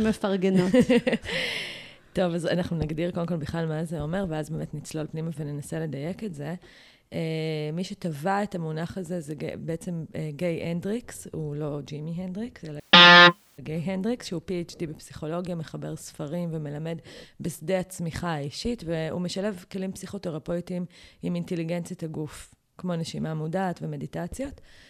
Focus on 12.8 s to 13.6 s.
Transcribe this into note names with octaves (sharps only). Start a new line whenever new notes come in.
F3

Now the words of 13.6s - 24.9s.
גיי הנדריקס, שהוא PhD בפסיכולוגיה, מחבר ספרים ומלמד בשדה הצמיחה האישית, והוא משלב כלים פסיכותרפויטיים עם אינטליגנציית הגוף, כמו נשימה מודעת ומדיטציות.